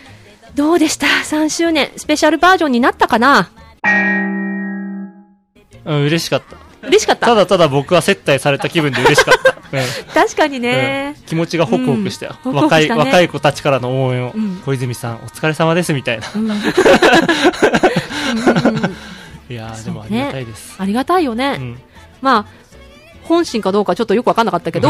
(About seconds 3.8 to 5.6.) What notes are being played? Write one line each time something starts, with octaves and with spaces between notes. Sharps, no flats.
G3 E4 D#5 G5 G#5